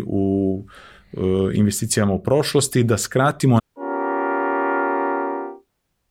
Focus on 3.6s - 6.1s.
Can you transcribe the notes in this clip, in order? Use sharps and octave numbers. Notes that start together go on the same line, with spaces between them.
B3 C#4 F4 G4 A#4